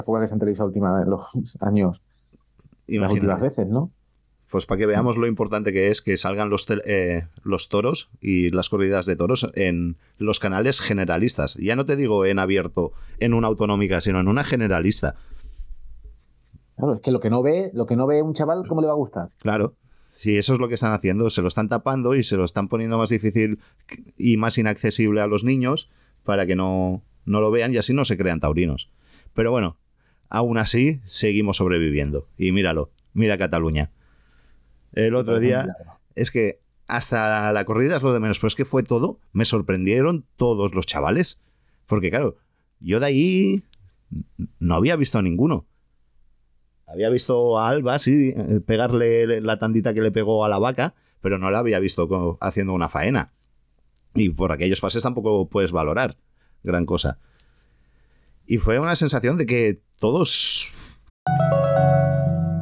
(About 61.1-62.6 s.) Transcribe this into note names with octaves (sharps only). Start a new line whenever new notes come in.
F#2 C#3 E3 F#5
E5
C#5
E5
F#2 C#3 E3 F#5
F#2 E3